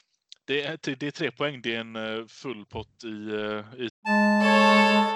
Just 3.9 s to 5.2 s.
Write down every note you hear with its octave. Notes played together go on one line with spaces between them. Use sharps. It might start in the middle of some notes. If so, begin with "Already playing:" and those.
G#3 A5
A4 C#5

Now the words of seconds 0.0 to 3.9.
Det är, det är tre poäng, det är en eh, full pott i, eh, i